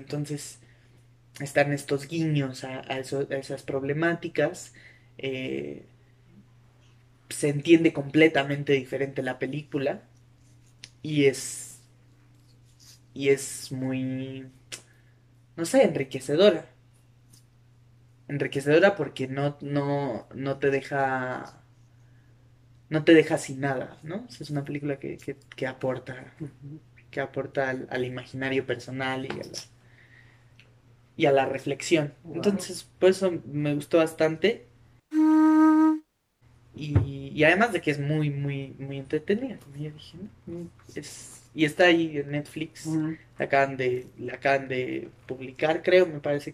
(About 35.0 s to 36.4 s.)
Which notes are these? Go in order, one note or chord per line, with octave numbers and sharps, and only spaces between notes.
D#4